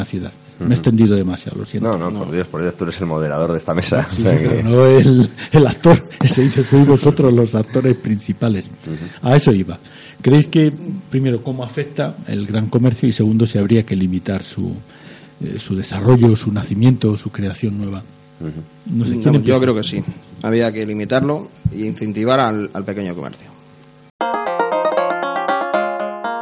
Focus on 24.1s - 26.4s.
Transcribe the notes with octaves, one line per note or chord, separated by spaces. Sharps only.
A#3 C5
G#4
F3 G4
A#4
D#4 C5
D#5
C5
F3 C#5
F4
C#4
G4
C#4 G4
F4
G#3 F4
G#3
A#3